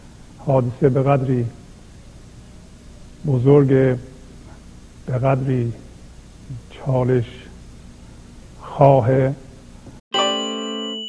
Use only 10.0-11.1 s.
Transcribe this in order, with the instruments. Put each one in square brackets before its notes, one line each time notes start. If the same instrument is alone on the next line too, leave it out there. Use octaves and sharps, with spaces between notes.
[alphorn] A3 [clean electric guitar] C#4 B4 C5 [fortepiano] G4 D5 [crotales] F#7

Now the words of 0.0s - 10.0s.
حادثه به قدری بزرگ به قدری چالش خواهه